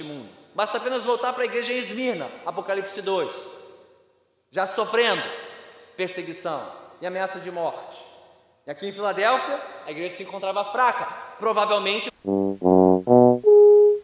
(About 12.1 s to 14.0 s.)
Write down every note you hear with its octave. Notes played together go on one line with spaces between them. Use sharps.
G2
F#2
B2
G#4